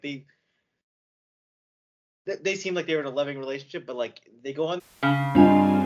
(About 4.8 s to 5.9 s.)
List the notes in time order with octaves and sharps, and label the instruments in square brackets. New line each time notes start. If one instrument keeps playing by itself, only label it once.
[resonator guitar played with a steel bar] C#3
[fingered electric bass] G2 G3 [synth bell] C4 F4 G#5 [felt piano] D4 D#5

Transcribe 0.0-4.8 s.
they th- they seem like they were in a loving relationship, but like they go on